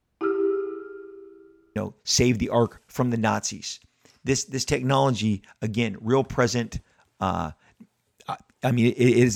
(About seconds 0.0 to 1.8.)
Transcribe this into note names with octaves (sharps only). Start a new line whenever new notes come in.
E4 G4 G#4 E6 F6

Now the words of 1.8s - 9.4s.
know, save the ark from the Nazis this this technology again, real present. Uh, I mean, it, it is